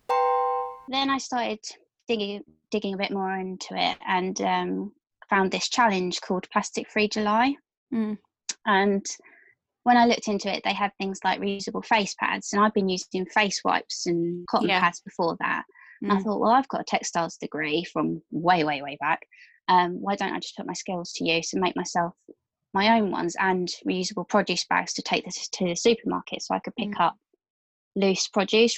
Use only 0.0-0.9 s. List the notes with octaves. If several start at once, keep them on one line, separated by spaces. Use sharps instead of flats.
B4 G5 A#5 C6